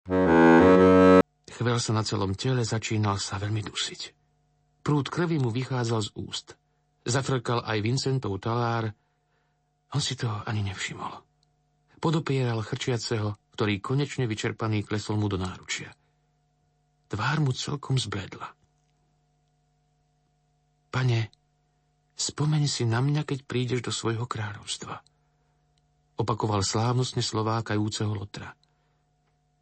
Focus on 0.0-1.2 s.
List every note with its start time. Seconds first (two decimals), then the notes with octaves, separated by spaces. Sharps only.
0.09 F#2
0.26 E2
0.60 F#2
0.77 F#2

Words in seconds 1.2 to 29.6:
Chvel sa na celom tele, začínal sa veľmi dusiť. Prúd krvi mu vychádzal z úst. Zafrkal aj Vincentov talár. On si to ani nevšimol. Podopieral chrčiaceho, ktorý konečne vyčerpaný klesol mu do náručia. Tvár mu celkom zbledla. Pane, spomeň si na mňa, keď prídeš do svojho kráľovstva. Opakoval slávnostne slová kajúceho Lotra.